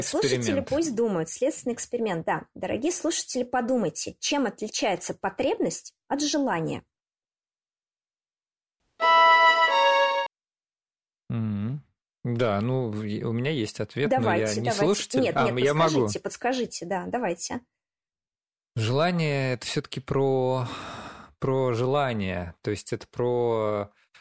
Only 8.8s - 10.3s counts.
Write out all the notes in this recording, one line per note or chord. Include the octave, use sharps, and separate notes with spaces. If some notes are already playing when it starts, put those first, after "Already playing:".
E5 B5
C#5 A#5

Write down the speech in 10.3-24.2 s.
Да, ну, у меня есть ответ, давайте, но я не давайте. слушатель. Нет, а, нет, я подскажите, могу. подскажите, да, давайте. Желание– это все-таки про, про желание, то есть это про